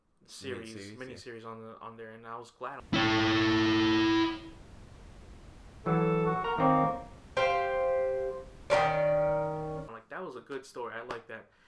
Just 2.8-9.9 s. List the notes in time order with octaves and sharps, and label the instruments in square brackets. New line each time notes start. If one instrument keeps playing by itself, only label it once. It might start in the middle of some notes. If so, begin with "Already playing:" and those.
[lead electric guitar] E4 C#5
[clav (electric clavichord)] E3 F#3 [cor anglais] A4
[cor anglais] F#4
[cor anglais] A#4 [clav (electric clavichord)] A#5
[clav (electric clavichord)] D#3 C4 C#5 [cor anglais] A#3
[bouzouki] G4 C5 F5
D#3 A#3 C#4 D5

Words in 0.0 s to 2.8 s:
series, Miniseries, mini yeah. series on the on there, and I was glad.